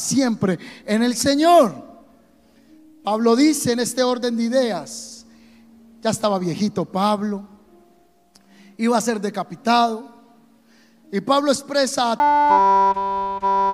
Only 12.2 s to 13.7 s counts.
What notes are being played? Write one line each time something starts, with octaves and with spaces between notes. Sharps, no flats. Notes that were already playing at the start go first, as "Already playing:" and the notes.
Already playing: D4
G3
G3
G3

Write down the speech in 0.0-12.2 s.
siempre en el Señor. Pablo dice en este orden de ideas, ya estaba viejito Pablo, iba a ser decapitado. Y Pablo expresa a